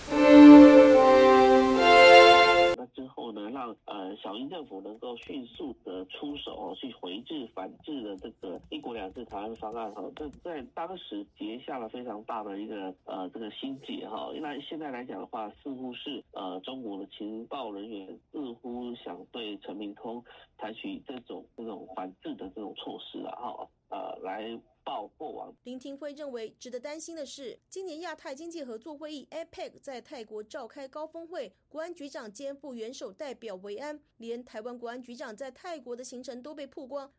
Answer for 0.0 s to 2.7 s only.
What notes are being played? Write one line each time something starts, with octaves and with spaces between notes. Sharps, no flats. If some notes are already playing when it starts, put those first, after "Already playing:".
D4 A4 C5
C4 G4 C5
F4 A4 C5 F5